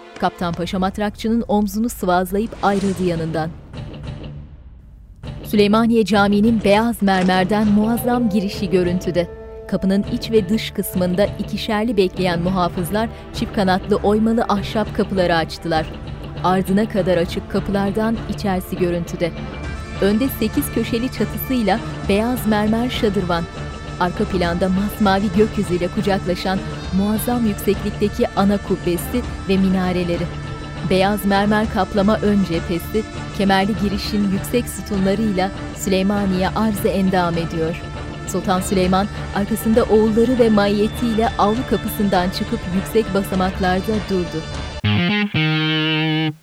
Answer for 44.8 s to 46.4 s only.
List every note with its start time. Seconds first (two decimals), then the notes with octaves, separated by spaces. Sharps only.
44.84 G#2
44.97 F3
45.09 G#3
45.36 D#3